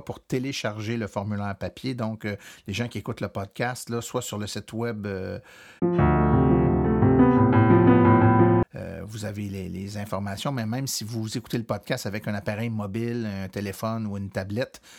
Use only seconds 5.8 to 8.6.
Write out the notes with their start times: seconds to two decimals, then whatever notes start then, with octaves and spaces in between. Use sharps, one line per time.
5.82 F3
5.99 D2
6.16 A3
6.33 C3
6.50 F3
6.67 D2
6.84 A3
7.02 C3
7.19 B3
7.37 A2
7.53 A2
7.70 F3
7.87 B3
8.05 A2
8.21 A2
8.39 F3